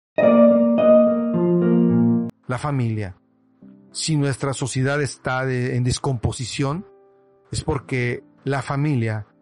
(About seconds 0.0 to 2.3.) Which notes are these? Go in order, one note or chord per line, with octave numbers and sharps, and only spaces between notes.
D#5
A#3 D5
A#3
A#3 D#5
A#3
F3
A#3
A#2